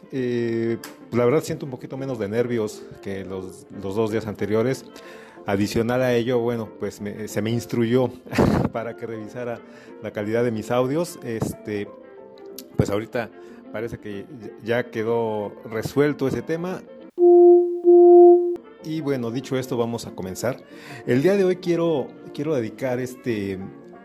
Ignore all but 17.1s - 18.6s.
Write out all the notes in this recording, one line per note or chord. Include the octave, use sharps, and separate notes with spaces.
F4
F4